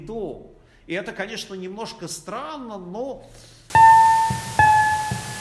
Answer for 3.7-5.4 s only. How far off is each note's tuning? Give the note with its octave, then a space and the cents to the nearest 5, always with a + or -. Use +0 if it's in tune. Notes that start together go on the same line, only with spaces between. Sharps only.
A5 +30
A5 -45